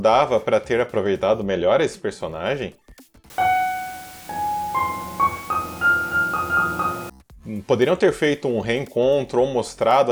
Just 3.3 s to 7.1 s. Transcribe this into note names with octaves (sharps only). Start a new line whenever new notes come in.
F#5
G#5
C6
C#6
D#6
F6
F6
D#6
F6
D#6
D#6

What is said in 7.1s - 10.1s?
Poderiam ter feito um reencontro ou mostrado